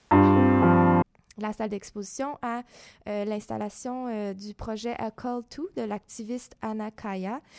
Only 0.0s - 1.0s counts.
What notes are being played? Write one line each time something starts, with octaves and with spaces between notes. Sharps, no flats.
G2 F4
C4
F3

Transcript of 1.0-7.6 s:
la salle d'exposition à euh, l'installation euh, du projet A Call To de l'activiste Anna Kaya.